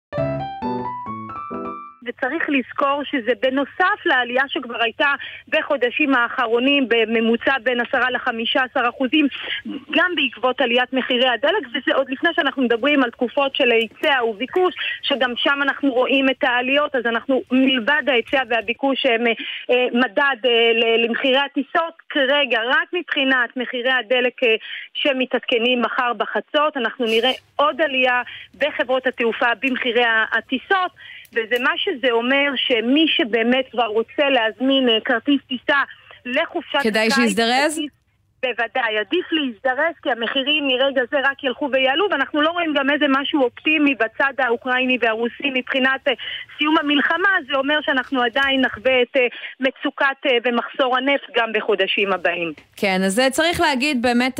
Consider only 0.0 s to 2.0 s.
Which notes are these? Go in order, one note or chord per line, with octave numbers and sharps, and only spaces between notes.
D5
C#2 E5
G5
B2 G3 B3 A5
A5
B5
A2 C#6
E6
D6
G3 B3 E4 E6
D6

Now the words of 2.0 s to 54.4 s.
וצריך לזכור שזה בנוסף לעלייה שכבר הייתה בחודשים האחרונים בממוצע בין 10 ל-15 אחוזים, גם בעקבות עליית מחירי הדלק, וזה עוד לפני שאנחנו מדברים על תקופות של היצע וביקוש, שגם שם אנחנו רואים את העליות, אז אנחנו מלבד ההיצע והביקוש הם אה, אה, מדד אה, למחירי הטיסות, כרגע רק מבחינת מחירי הדלק אה, שמתעדכנים מחר בחצות, אנחנו נראה עוד עלייה בחברות התעופה במחירי הטיסות, וזה מה שזה אומר שמי שבאמת כבר רוצה להזמין אה, כרטיס טיסה לחופשת כדאי הקיץ, שיזדרז? בוודאי, עדיף להזדרז כי המחירים מרגע זה רק ילכו ויעלו ואנחנו לא רואים גם איזה משהו אופטימי בצד האוקראיני והרוסי מבחינת אה, סיום המלחמה, זה אומר שאנחנו עדיין נחווה את אה, מצוקת אה, ומחסור הנפט גם בחודשים הבאים. כן, אז צריך להגיד באמת